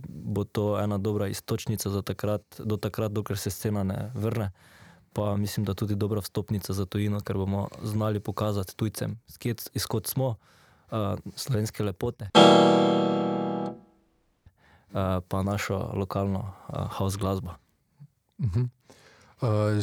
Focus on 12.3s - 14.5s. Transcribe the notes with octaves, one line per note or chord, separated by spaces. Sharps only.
B2 E3 G3 A#3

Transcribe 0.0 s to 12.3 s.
bo to ena dobra istočnica za takrat, do takrat, dokler se scena ne vrne. Uh, Pa mislim, da tudi dobra vstopnica za tujino, ker bomo znali pokazati tujcem, izkot smo, uh, slovenske lepote,